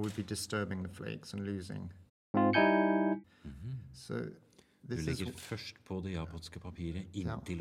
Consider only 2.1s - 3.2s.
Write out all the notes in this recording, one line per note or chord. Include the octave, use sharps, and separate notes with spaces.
G#2 C4 F4
G3 D#4 E4 G#5 G6 C#7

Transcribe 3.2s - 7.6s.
Mm -hmm. So du legger først på det japanske papiret inntil